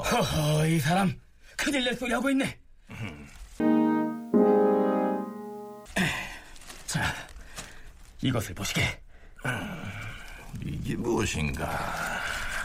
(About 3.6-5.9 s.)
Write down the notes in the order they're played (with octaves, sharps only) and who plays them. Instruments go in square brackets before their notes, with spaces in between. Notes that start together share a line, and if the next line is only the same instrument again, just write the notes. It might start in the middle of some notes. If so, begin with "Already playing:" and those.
Already playing: [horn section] D#3 G#3 D#4 [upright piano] A#3
[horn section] G3 C4 D#4 G#4 [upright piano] G#3